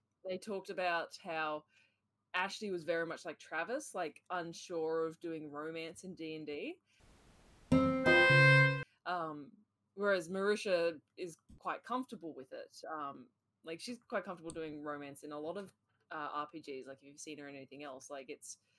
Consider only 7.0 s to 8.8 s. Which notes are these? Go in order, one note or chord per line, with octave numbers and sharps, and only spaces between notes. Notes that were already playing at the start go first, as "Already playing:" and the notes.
C4
F4 B4 C5 D#5 G5
C#3